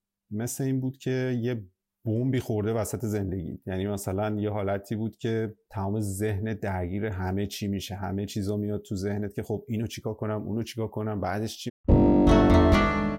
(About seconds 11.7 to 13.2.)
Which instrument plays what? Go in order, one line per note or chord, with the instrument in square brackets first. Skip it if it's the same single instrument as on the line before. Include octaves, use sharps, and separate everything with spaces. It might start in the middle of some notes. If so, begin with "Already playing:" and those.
[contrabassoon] G1 [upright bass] G#2 C3
[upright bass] G#1 E4 [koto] F#3 A3 F#4
[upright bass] E2 [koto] C3 A3
[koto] D#3 C#4 D4 [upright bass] G#3